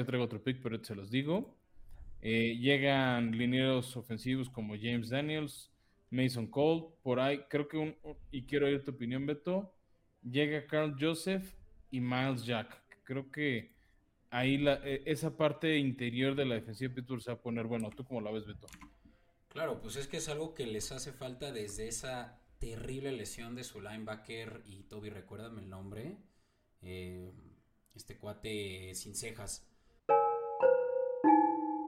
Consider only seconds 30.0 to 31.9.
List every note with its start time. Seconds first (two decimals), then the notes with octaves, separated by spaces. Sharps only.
30.09 A#4 C#5 G#5
30.60 B4 C5 A#5
31.24 D#4 E4 G#5